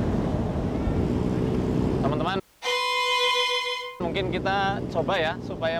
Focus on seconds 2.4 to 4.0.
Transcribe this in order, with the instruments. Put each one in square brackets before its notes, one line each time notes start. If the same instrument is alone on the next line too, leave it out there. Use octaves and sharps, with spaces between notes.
[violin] B4 C6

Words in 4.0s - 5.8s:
mungkin kita coba ya supaya